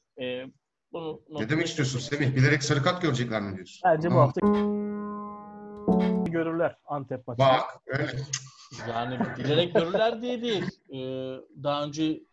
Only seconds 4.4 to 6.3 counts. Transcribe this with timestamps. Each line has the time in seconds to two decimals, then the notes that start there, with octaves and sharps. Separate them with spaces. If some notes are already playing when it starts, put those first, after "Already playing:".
4.42 G#3
5.88 F#3 A3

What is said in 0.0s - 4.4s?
Ee, bunu Ne demek istiyorsun Semih? Bilerek sarı kart görecekler mi diyorsun? Bence bu hafta